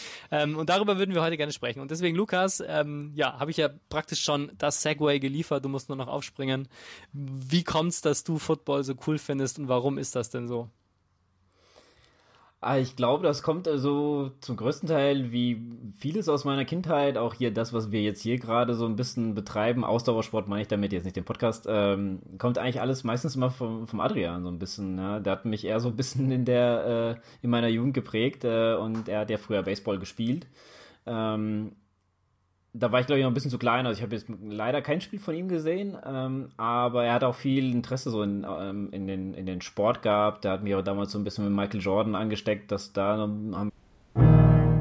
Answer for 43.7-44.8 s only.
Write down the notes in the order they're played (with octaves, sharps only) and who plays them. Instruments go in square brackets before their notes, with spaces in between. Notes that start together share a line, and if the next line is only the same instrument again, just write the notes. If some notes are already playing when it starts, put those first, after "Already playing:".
[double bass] A#1 D#3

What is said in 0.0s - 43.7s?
Ähm, und darüber würden wir heute gerne sprechen. Und deswegen, Lukas, ähm, ja, habe ich ja praktisch schon das Segway geliefert. Du musst nur noch aufspringen. Wie kommt's, dass du Football so cool findest und warum ist das denn so? Ah, ich glaube, das kommt also zum größten Teil wie vieles aus meiner Kindheit, auch hier das, was wir jetzt hier gerade so ein bisschen betreiben, Ausdauersport meine ich damit jetzt nicht den Podcast, ähm, kommt eigentlich alles meistens immer vom, vom Adrian so ein bisschen. Ja. Der hat mich eher so ein bisschen in der äh, in meiner Jugend geprägt äh, und er hat ja früher Baseball gespielt. Ähm, da war ich glaube ich noch ein bisschen zu klein, also ich habe jetzt leider kein Spiel von ihm gesehen, ähm, aber er hat auch viel Interesse so in, ähm, in, den, in den Sport gehabt. Der hat mich auch damals so ein bisschen mit Michael Jordan angesteckt, dass da haben